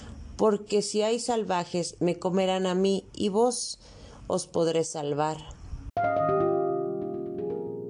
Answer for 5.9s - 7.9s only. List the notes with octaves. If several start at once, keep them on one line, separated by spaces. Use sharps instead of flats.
F5
C#4 D#5
D#3 D#5
G4
G#3 F4
C#4
C3
G3
A#3 D#4
F4
C#4
F4
F3 G#4
C4 A#4
A#2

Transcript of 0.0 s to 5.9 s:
porque si hay salvajes me comerán a mí y vos os podré salvar.